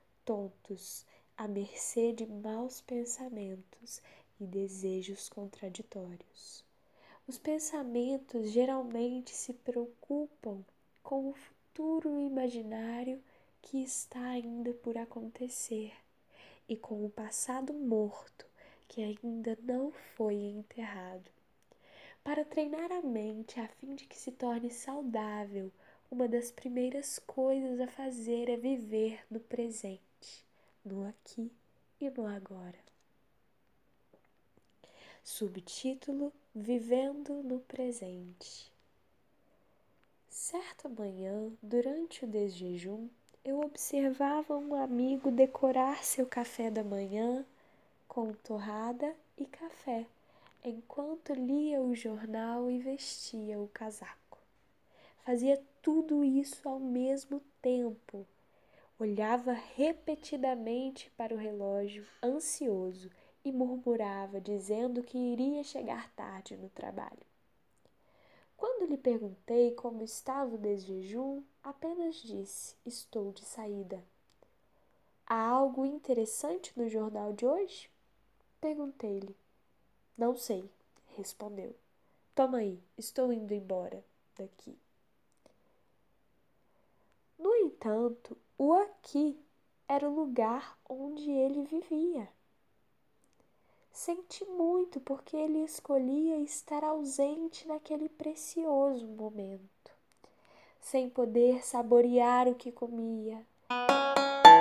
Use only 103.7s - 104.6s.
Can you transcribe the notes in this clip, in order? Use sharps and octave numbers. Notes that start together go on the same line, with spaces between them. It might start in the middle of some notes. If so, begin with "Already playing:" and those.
Already playing: B3
C#4
C#4
E3 A5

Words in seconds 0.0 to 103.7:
tontos, à mercê de maus pensamentos e desejos contraditórios. Os pensamentos geralmente se preocupam com o futuro imaginário que está ainda por acontecer e com o passado morto que ainda não foi enterrado. Para treinar a mente a fim de que se torne saudável, uma das primeiras coisas a fazer é viver no presente, no aqui e no agora. Subtítulo Vivendo no Presente. Certa manhã, durante o desjejum, eu observava um amigo decorar seu café da manhã com torrada e café, enquanto lia o jornal e vestia o casaco. Fazia tudo isso ao mesmo tempo. Olhava repetidamente para o relógio, ansioso e murmurava, dizendo que iria chegar tarde no trabalho. Quando lhe perguntei como estava o desjejum, apenas disse: Estou de saída. Há algo interessante no jornal de hoje? Perguntei-lhe. Não sei, respondeu. Toma aí, estou indo embora daqui. No entanto, o aqui era o lugar onde ele vivia. Senti muito porque ele escolhia estar ausente naquele precioso momento, sem poder saborear o que comia,